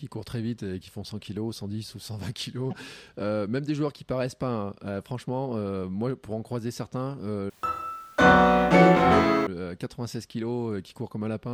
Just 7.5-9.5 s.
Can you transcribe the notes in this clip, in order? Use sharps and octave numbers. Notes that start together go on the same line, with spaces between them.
E6
B1 D3 B3 C4 D5 F#6
E3 F3 C#4 F#4 A4 C#7
F1 C4 F#4
C#3 A3 E4 G#4